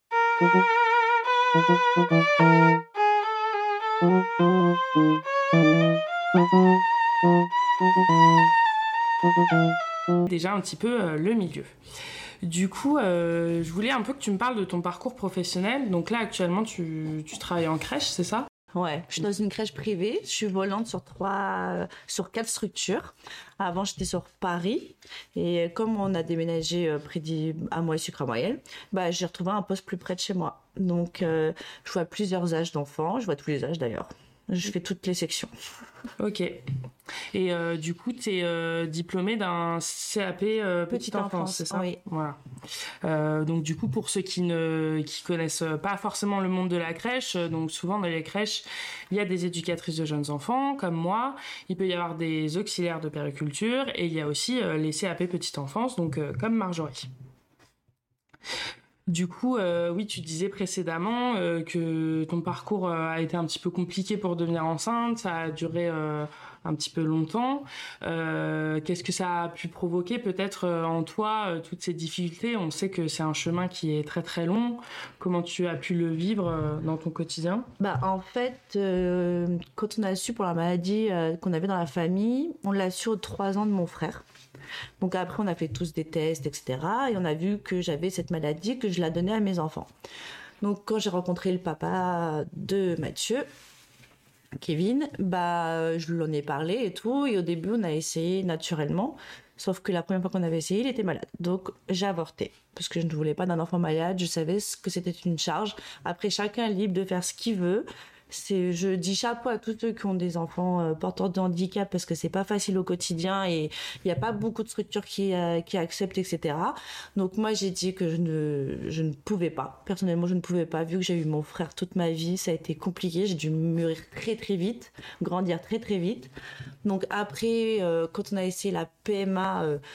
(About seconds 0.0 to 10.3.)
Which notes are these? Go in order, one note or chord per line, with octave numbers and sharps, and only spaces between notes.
A#4
F3 A#4
F#3
B4
E3
F3
F3
E3 D5
E3 A#4
G#4
A4
G#4
A4
F3
F#3 A#4
F3 C5
F#3
F3
D#3
C#5
E3 D5
D#3
E3
D#5
F5
F#3
F3 B5
F#3
A#5
F3
B5
F#3 A#5
F#3
E3 B5
A#5
A5
A#5
F3 A#5
F3
E3 F5
E5
F3